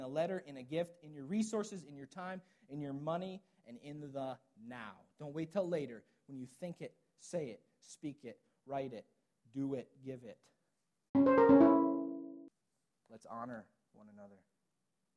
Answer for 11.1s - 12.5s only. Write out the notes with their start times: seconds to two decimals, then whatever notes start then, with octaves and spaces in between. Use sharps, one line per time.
11.15 C#4
11.26 C5
11.38 A#4
11.49 C#4
11.61 E4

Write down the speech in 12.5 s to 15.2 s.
Let's honor one another.